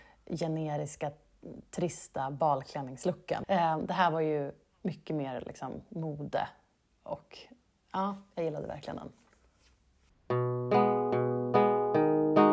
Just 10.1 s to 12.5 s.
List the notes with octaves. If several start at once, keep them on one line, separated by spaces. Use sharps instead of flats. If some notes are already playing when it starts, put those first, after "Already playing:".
B2
G#3 B3
B2
G#3 B3
D#3
G#3 D#4 F#4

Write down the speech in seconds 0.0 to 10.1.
generiska trista balklänningslooken. Eh, det här var ju mycket mer liksom mode och ja, jag gillade verkligen den.